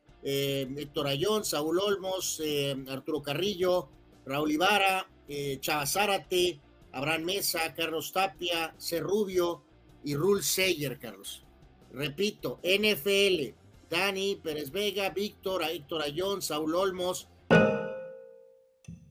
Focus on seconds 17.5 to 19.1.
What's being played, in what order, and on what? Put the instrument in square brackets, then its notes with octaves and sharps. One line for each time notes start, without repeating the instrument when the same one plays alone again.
[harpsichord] A1 G#3 D#6 [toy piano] A#4 C5 A5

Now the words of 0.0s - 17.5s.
eh, Héctor Ayón, Saúl Olmos, eh, Arturo Carrillo, Raúl Ibarra, eh, Chava Zárate, Abraham Mesa, Carlos Tapia, C. Rubio y Rul Seyer, Carlos. Repito, NFL, Dani Pérez Vega, Víctor, Héctor Ayón, Saúl Olmos,